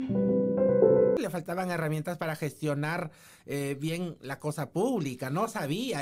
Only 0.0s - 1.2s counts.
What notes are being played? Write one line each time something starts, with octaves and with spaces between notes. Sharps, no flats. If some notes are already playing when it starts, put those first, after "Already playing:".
Already playing: C4
G3
B4
G3 B4
G3
C5
C3 B4
A4
C3
B4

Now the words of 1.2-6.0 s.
le faltaban herramientas para gestionar eh, bien la cosa pública. No sabía.